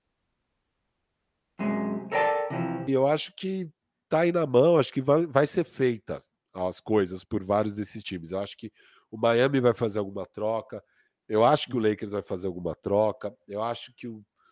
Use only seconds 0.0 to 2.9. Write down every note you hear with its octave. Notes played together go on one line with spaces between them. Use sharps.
F#2 C3 G#3
A4 A#4 D5 D#5 G5 A5
C3 E3 F3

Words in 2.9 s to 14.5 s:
E eu acho que tá aí na mão, acho que vai, vai ser feita as coisas por vários desses times. Eu acho que o Miami vai fazer alguma troca, eu acho que o Lakers vai fazer alguma troca, eu acho que o,